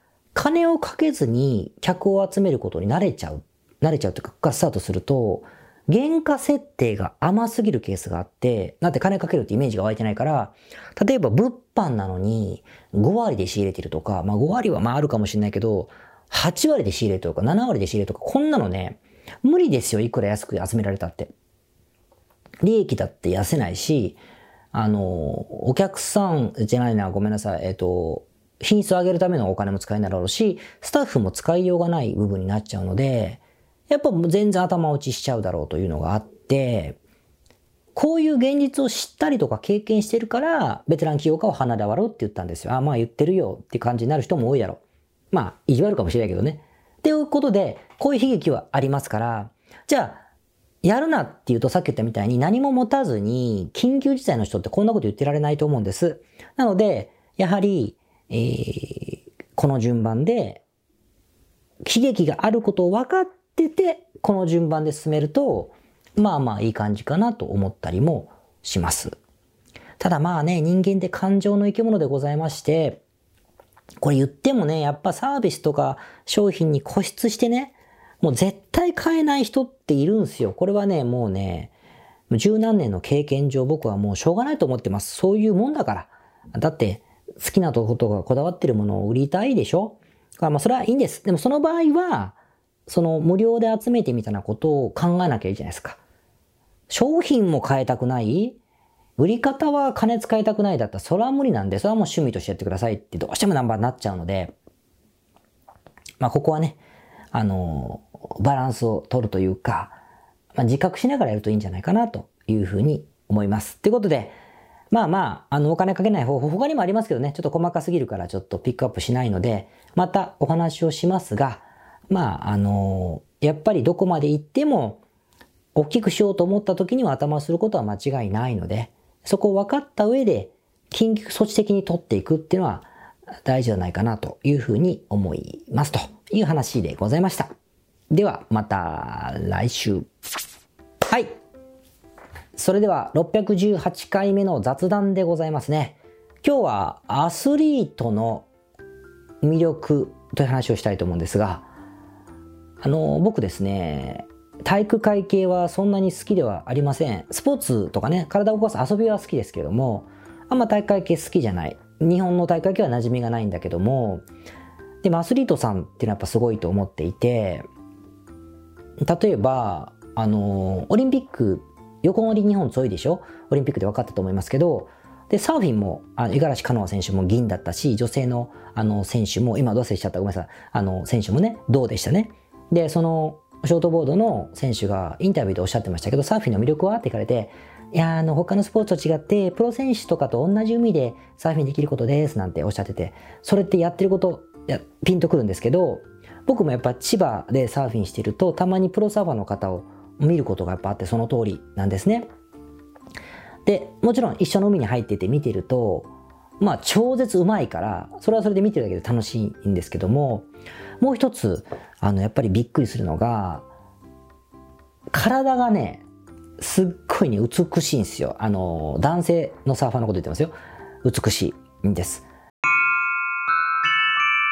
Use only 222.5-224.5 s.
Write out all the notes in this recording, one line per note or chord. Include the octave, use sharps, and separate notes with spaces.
C6 D6 F6 C#7 D#7 E7
E6 F#6 G6
A6 C#7 E7 F#7
D6 D7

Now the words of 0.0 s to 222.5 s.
金をかけずに客を集めることに慣れちゃう。慣れちゃうというか、ここからスタートすると、原価設定が甘すぎるケースがあって、だって金かけるってイメージが湧いてないから、例えば物販なのに5割で仕入れてるとか、まあ5割はまああるかもしれないけど、8割で仕入れとか7割で仕入れとか、こんなのね、無理ですよ、いくら安く集められたって。利益だって痩せないし、あの、お客さんじゃないな、ごめんなさい。えっ、と、品質を上げるためのお金も使いになるし、スタッフも使いようがない部分になっちゃうので、やっぱ全然頭打ちしちゃうだろうというのがあって、こういう現実を知ったりとか経験してるから、ベテラン起業家を離れわろうって言ったんですよ。あ、まあ言ってるよって感じになる人も多いだろう。まあ、意地悪かもしれないけどね。っていうことで、こういう悲劇はありますから、じゃあ、やるなって言うとさっき言ったみたいに何も持たずに緊急事態の人ってこんなこと言ってられないと思うんです。なので、やはり、えー、この順番で悲劇があることを分かってて、この順番で進めると、まあまあいい感じかなと思ったりもします。ただまあね、人間って感情の生き物でございまして、これ言ってもね、やっぱサービスとか商品に固執してね、もう絶対買えない人っているんですよ。これはね、もうね、十何年の経験上僕はもうしょうがないと思ってます。そういうもんだから。だって、好きなとことかこだわってるものを売りたいでしょまあそれはいいんです。でもその場合は、その無料で集めてみたいなことを考えなきゃいいじゃないですか。商品も変えたくない売り方は金使いたくないだったらそれは無理なんで、それはもう趣味としてやってくださいってどうしてもナンバーになっちゃうので、まあここはね、あの、バランスを取るというか、まあ、自覚しながらやるといいんじゃないかなというふうに思います。ということで、まあまあ、あの、お金かけない方法、他にもありますけどね、ちょっと細かすぎるからちょっとピックアップしないので、またお話をしますが、まあ、あの、やっぱりどこまで行っても、大きくしようと思った時には頭をすることは間違いないので、そこを分かった上で、緊急措置的に取っていくっていうのは大事じゃないかなというふうに思いますという話でございました。では、また来週。はい。それでは、618回目の雑談でございますね。今日はアスリートの魅力という話をしたいと思うんですが、あの、僕ですね、体育会系はそんなに好きではありません。スポーツとかね、体を動かす遊びは好きですけども、あんま体育会系好きじゃない。日本の体育会系は馴染みがないんだけども、でもアスリートさんっていうのはやっぱすごいと思っていて、例えば、あの、オリンピック、横乗り日本強いでしょ？オリンピックで分かったと思いますけど、で、サーフィンも、あの、五十嵐カノア選手も銀だったし、女性の、あの、選手も、今どうせしちゃった、ごめんなさい、あの、選手もね、銅でしたね。で、その、ショートボードの選手がインタビューでおっしゃってましたけど、サーフィンの魅力はって聞かれて、いや、あの、他のスポーツと違って、プロ選手とかと同じ海でサーフィンできることです、なんておっしゃってて、それってやってること、やピンとくるんですけど、僕もやっぱ千葉でサーフィンしてると、たまにプロサーファーの方を見ることがやっぱあって、その通りなんですね。で、もちろん一緒の海に入ってて見てると、まあ超絶うまいから、それはそれで見てるだけで楽しいんですけども、もう一つ、あの、やっぱりびっくりするのが、体がね、すっごいね、美しいんですよ。あの、男性のサーファーのこと言ってますよ。美しいんです。